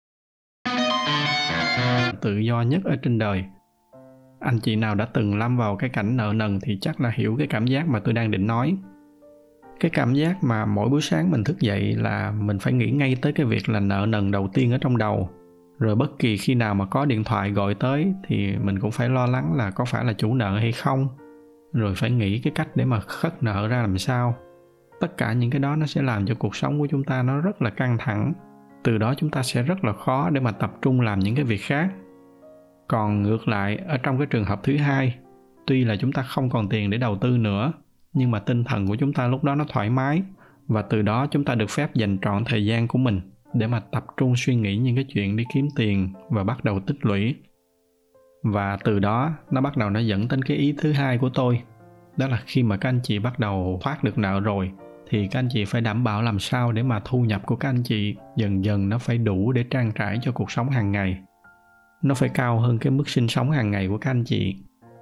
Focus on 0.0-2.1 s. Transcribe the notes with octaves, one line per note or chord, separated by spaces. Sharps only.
B3
D#5
C6
D3
F#5
E2
F5
B2
F4